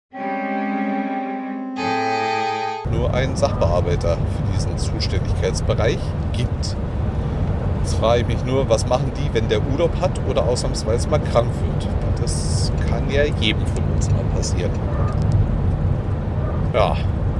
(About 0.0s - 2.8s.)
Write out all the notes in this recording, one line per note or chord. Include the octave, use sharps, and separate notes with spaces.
G3 G#3 C4 C#4 G5
A2 G#4 A4 G5